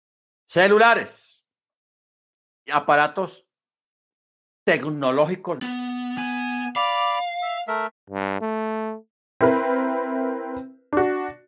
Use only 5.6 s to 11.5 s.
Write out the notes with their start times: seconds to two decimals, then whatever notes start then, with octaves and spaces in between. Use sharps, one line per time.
5.62 B3
6.18 B3 G#5
6.76 D5 F5 B5 D6
7.42 E5
7.68 A3 A#4 E5
8.10 G2
8.41 A3
9.41 C4 E4 A#4 B4
10.93 D4 F#4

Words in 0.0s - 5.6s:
Celulares aparatos tecnológicos